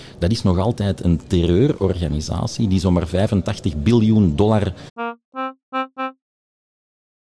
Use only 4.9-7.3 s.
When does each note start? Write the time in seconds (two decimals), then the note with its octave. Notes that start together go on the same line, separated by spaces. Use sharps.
4.98 A#3
5.36 C4
5.74 C4
5.98 C4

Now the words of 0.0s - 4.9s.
Dat is nog altijd een terreurorganisatie die zomaar 85 biljoen dollar